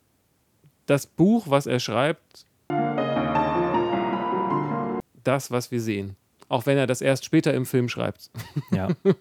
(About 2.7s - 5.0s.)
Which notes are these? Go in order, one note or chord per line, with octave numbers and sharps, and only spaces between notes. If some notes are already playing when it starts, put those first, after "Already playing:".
Already playing: D3 F3 D4 F5 F#5
A#3
C#3 D#5
D#2
D#2 A5
F3
A#2 A#5
C2
C2 B5
F#3
D3 C6
A#3